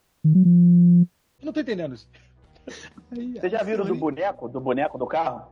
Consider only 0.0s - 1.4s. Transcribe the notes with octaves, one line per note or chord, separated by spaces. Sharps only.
D#3
F#3
F3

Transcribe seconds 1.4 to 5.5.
Eu não tô entendendo isso. Aí, Vocês já a viram do senhorinha- boneco, do boneco do carro?